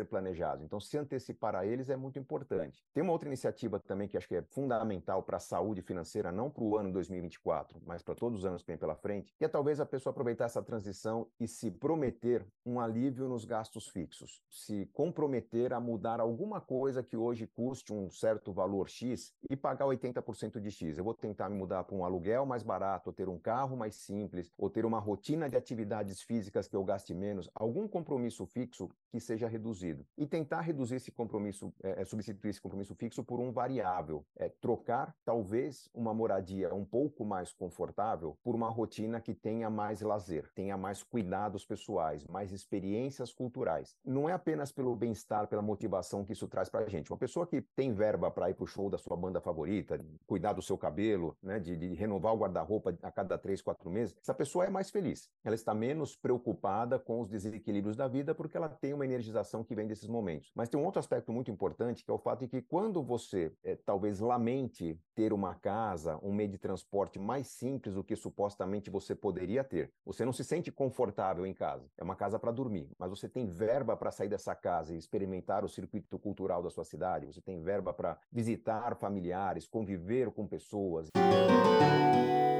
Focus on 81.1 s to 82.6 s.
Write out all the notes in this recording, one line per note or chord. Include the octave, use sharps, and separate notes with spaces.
F#3 F4 G4
B4 C#5
B3 A#4 C5
A4 B4
D3 E4 F#4
B3